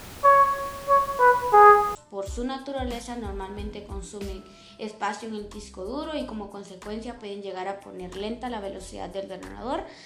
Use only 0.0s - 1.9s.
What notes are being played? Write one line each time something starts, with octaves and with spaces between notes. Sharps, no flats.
C#5
C#5
B4
G#4